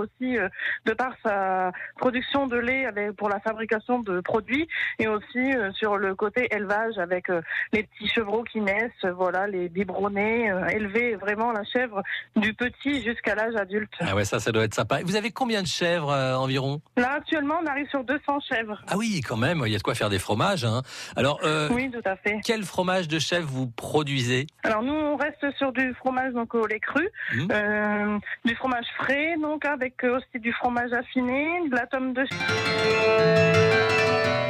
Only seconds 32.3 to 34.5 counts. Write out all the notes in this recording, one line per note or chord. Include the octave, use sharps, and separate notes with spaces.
F3 F5
G5
A2 F5
E5
F3 F5
F5
A3
E5
A3
E3
A2 E5
A2 F5
B3 G5
B3 E5
D5
B3
B2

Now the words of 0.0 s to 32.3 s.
aussi euh, de par sa production de lait avec, pour la fabrication de produits et aussi euh, sur le côté élevage avec les petits chevreaux qui naissent, voilà, les biberonnés, élever vraiment la chèvre du petit jusqu'à l'âge adulte. Ah ouais, ça, ça doit être sympa. Vous avez combien de chèvres environ? Là, actuellement, on arrive sur 200 chèvres. Ah oui, quand même, il y a de quoi faire des fromages. Hein. Alors, euh, Oui, tout à fait. quel fromage de chèvre vous produisez? Alors nous, on reste sur du fromage donc au lait cru, Mhm. euh, du fromage frais, donc avec euh, aussi du fromage affiné, de la tome de